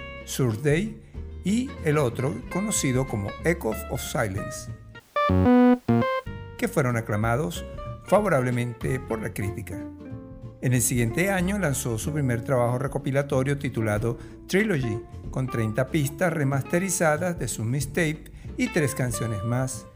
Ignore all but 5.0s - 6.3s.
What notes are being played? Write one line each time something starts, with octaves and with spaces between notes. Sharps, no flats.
D5
F#2
B3
A#2
C5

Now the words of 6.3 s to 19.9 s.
que fueron aclamados favorablemente por la crítica. En el siguiente año lanzó su primer trabajo recopilatorio titulado Trilogy, con 30 pistas remasterizadas de su mixtape y tres canciones más.